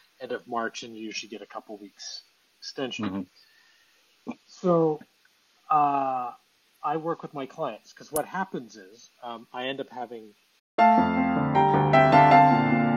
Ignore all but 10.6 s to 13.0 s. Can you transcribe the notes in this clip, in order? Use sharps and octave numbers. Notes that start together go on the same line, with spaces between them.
A3 F5 A5
F2
C4
D3
G3 G5 A#5
D2
C4 E5 G5
D3 F5 A5
C4 F5 A5
A#2
A#2